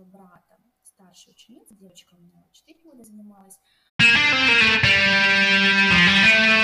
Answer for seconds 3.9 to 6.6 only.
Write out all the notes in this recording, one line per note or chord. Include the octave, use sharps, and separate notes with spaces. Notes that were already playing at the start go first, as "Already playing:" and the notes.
A#3
D4
C4
A#3
A3
G3
F3
G3
A3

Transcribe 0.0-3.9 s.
брата, старшей ученицы, девочка у меня 4 года занималась,